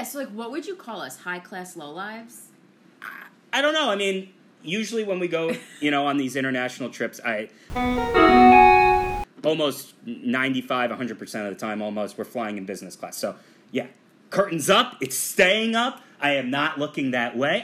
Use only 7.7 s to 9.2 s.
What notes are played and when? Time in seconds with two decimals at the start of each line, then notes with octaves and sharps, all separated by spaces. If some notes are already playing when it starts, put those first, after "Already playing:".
7.76 B3
7.98 A#4
8.15 E4 F#4 G#4 A#4
8.29 B3
8.52 G#5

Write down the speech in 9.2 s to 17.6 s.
almost 95, 100% of the time almost we're flying in business class. So, yeah, curtains up, it's staying up. I am not looking that way.